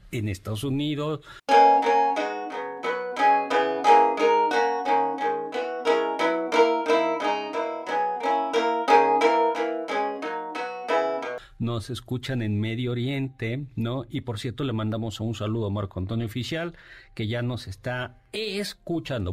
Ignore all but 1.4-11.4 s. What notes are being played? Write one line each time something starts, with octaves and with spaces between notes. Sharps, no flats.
B2 A#3 C#4
F#3 A#3 C#4
G#3 B3 D#4 F#4
C#3 F#3 B3
F#3 B3 F#4 B4
B2 F#3 C#4 G#4
C#3 E3 B3
E3 A#3 C#4 G#4
G#3 D#4 A#4
A#3 C#4 F#4
D#3 A#3 C#4 F#4
D#3 G#3 C#4
E3 B3 F#4
G#3 C#4 E4 A#4
F#3 B3 E4
A#3 E4 A#4
D#3 A#3 E4
C#3 G#3 D#4
B2 A#3 E4
F#3 B3 E4 G#4
A#3 C#4 E4
A#3 E4 A#4
D#3 A#3 C#4 G#4
E3 A#3 E4 A#4
E3 A#3 E4
B2 G#3 C#4 G#4
F#3 A#3 D#4
F#3 B3 F#4
C#3 E3 B3 E4
B2